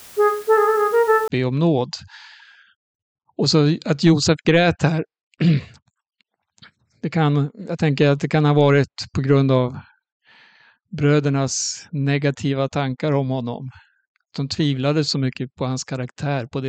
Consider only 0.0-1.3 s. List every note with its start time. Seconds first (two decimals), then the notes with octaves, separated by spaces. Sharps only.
0.17 G#4
0.48 A4
0.57 G#4
0.68 A4
0.77 G#4
0.92 A#4
1.07 A4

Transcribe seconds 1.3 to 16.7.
be om nåd. Och så att Josef grät här. Det kan, jag tänker att det kan ha varit på grund av brödernas negativa tankar om honom. De tvivlade så mycket på hans karaktär, på det